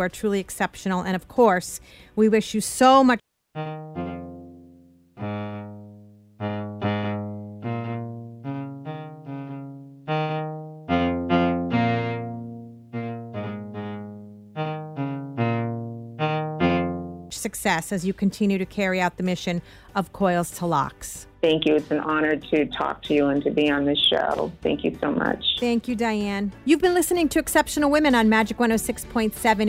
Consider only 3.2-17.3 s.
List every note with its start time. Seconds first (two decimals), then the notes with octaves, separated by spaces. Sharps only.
3.56 D#3
3.96 F2 F3
5.18 G#2
6.40 G#2
6.81 G#2
7.63 A#2
8.44 C#3
8.85 D#3
9.26 C#3
10.07 D#3
10.89 F2 F3
11.30 F2 F3
11.71 A#2 A#3
12.93 A#2 A#3
13.34 G#2 G#3
13.74 G#2 G#3
14.56 D#3
14.97 C#3
15.38 A#2
16.19 D#3
16.60 F2 F3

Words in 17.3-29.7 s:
success as you continue to carry out the mission of Coils to Locs. Thank you. It's an honor to talk to you and to be on this show. Thank you so much. Thank you, Dianne. You've been listening to Exceptional Women on Magic 106.7.